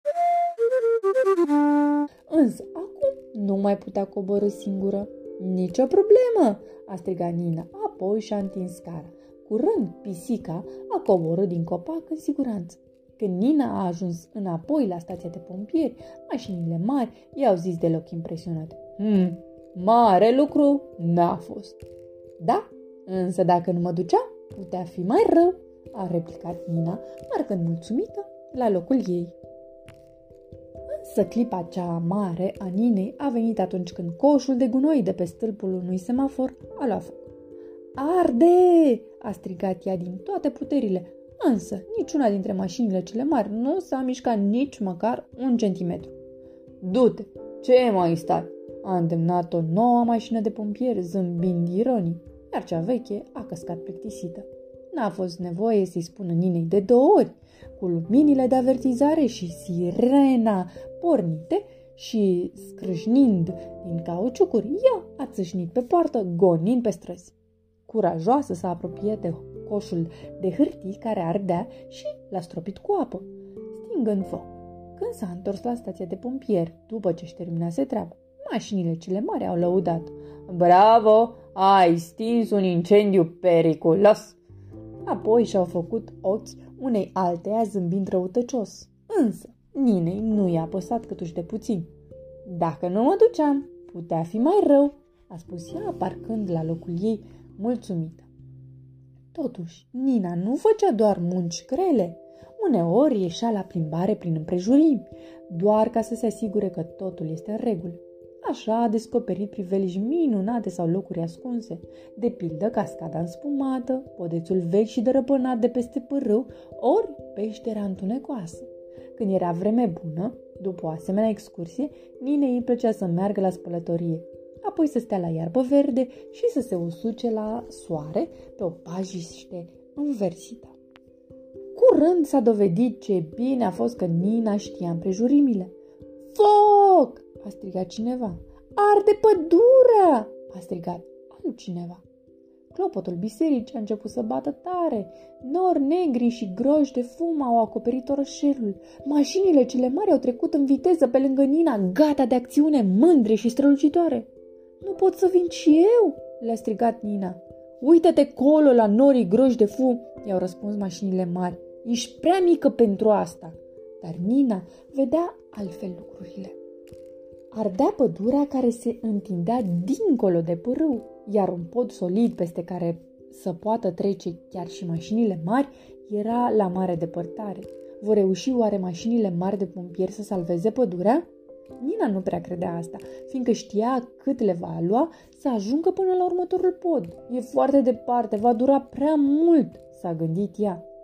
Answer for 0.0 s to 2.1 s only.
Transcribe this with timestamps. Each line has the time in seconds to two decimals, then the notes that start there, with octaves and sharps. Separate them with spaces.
0.06 D5
0.14 F5
0.59 A#4
0.70 C5
0.81 A#4
1.03 G4
1.14 C5
1.25 G4
1.36 F4
1.47 D4